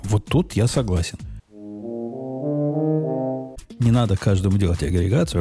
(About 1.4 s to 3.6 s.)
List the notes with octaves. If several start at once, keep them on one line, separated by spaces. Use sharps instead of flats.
G#2
A#2
C3
D3
D#3
C3